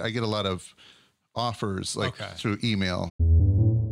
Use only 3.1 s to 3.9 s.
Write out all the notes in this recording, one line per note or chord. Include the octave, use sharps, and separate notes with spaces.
E2
G2
A2